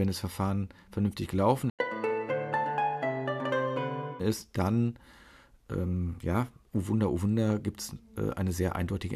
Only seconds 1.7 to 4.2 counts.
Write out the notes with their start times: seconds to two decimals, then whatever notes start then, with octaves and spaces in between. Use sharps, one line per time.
1.80 B4
1.91 A2
2.04 A4
2.29 D3 C5
2.54 A5
2.66 D3
2.78 G#5
3.02 C3 E5
3.27 D5
3.40 C3
3.45 D5
3.52 C5
3.76 D3 B4